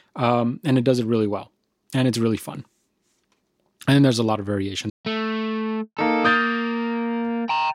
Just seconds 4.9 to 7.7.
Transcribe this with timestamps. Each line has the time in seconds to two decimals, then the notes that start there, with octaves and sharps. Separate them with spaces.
5.06 A3
5.99 A#3 D#4 A4
6.24 A#3 D#6 G6 A6
7.49 G5 A#5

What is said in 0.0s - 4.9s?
um, and it does it really well, and it's really fun. And then there's a lot of variation.